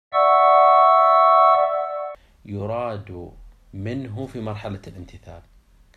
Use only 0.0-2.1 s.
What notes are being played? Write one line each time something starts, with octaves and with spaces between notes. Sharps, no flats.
D5 E5 F#5 C#6 E6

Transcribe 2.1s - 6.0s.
يراد منه في مرحلة الامتثال؟